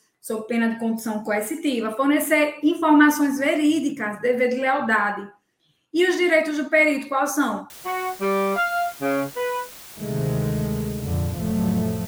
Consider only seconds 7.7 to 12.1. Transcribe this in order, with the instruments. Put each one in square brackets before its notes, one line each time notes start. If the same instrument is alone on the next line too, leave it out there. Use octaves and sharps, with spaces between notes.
[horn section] F#4
G3
F5
C#3
B4
[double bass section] D2 C3 D#3 G#3 A3
F2 A#2 D3
F1 A2 F3 F#3 A3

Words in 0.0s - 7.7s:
sob pena de condição coercitiva, fornecer informações verídicas, dever de lealdade. E os direitos do perito, quais são?